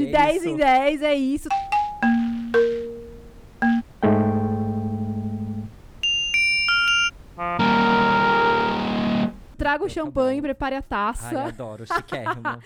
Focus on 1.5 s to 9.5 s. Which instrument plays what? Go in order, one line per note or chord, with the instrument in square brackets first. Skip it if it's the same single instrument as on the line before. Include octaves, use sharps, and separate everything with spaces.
[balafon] G5
G#5
A#3
A#4
A#3
[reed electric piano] G#2 G#3 A3 G5
[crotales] F7
D7
F6
F7
[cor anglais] F3
[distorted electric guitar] G3 A#3 [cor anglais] A#4